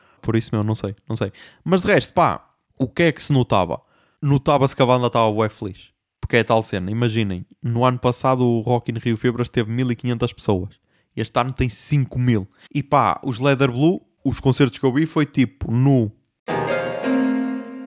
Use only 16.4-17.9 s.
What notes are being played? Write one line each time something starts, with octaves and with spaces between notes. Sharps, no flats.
D#2 B2 D#3 F3 G#3 A#3
C5 C#5 D#5 F5
A3 A#3 C4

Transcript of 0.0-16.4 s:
Por isso, meu, não sei, não sei. Mas de resto, pá, o que é que se notava? Notava-se que a banda estava bué feliz. Porque é tal cena, imaginem, no ano passado o Rock in Rio Febras teve 1500 pessoas. Este ano tem 5000. E pá, os Leather Blue, os concertos que eu vi foi tipo no